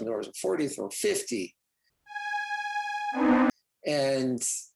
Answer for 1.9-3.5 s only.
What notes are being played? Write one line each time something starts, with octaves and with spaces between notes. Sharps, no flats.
G#5
B3 C4 D4 D#4